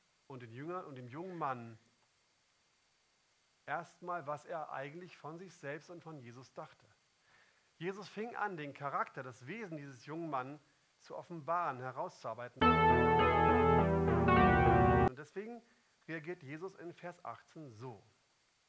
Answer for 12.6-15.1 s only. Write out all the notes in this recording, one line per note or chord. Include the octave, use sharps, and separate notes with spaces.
E2 A4
B2
E2 G#4
E2
G3
A#2
F#4
C2 G4
A#2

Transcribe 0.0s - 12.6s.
und den Jüngern und dem jungen Mann erstmal, was er eigentlich von sich selbst und von Jesus dachte. Jesus fing an, den Charakter, das Wesen dieses jungen Mannes zu offenbaren, herauszuarbeiten.